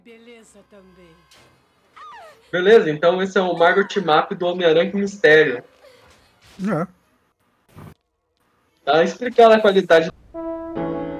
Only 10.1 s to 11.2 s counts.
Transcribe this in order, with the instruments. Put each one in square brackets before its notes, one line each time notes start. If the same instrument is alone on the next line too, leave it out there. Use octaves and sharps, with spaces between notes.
[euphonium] E4
[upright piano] D2 E3 [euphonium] C#4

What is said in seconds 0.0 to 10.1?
beleza também. Beleza, então esse é o Margot Map do Homem-Aranha com Mistério. É. Tá explicando a qualidade